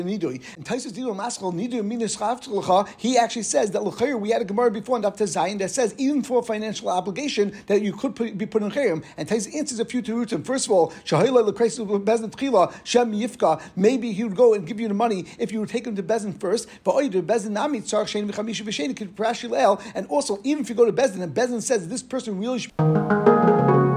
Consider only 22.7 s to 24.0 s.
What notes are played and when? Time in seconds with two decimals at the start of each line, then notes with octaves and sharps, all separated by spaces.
22.79 D#3
22.95 G#3
23.10 G#3
23.26 A#3 G#4
23.42 F3
23.47 G#4
23.59 C#3
23.68 F#4
23.74 C#3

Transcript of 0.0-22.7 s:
the Nidui. And Taisus Dido Maskal, Minas he actually says that L'chayr, we had a Gemara before in Dr. Zayin that says even for a financial obligation that you could put, be put in Chayim. And Taisus answers a few to. First of all, Shahila L'kreis Bezin Tchila, Shem Yifka, maybe he would go and give you the money if you would take him to Bezin first, but Bezin Nami Tzar Shein V'chamisha V'shein could and also even if you go to Bezin and Bezin says this person really should